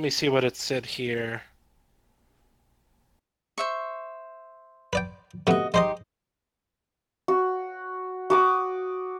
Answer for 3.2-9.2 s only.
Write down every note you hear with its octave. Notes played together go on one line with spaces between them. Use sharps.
C5 E5 C#6
B4 D5 G5
C3 A3 B3 F#4 D#5
G#3 D#4 G4 C5 D#5 C6
F#4
F#4 D6 D#6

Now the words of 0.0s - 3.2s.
me see what it said here.